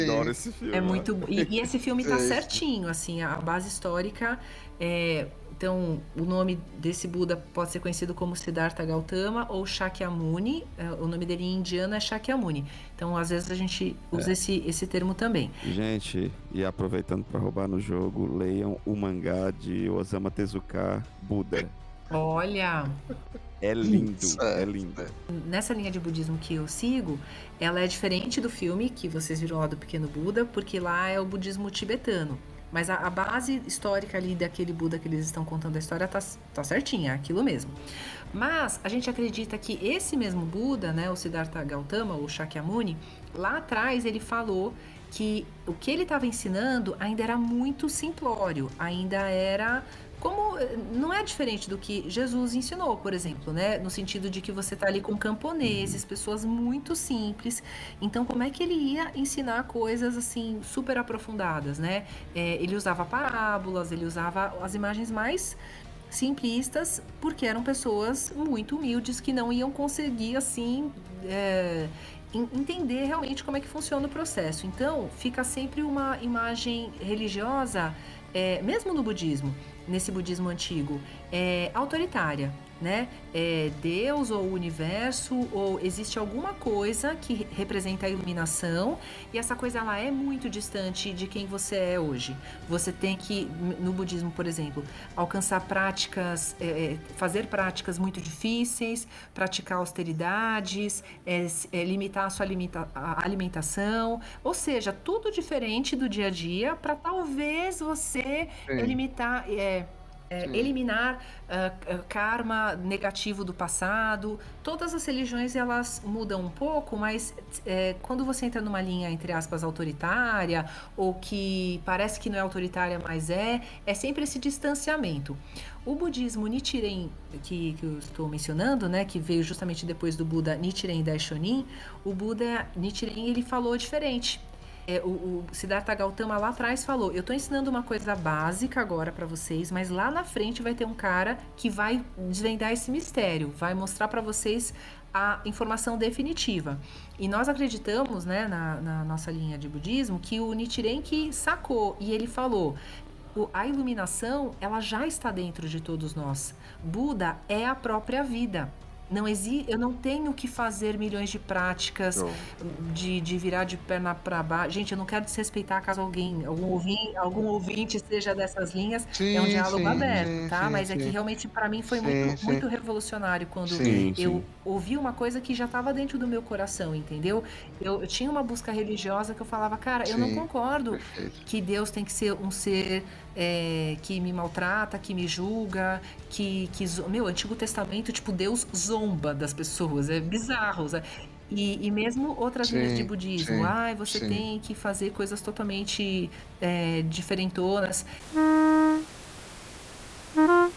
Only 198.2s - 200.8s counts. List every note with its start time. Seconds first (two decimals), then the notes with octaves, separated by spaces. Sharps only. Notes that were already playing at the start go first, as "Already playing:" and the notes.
198.33 D#4
200.36 D#4
200.48 F4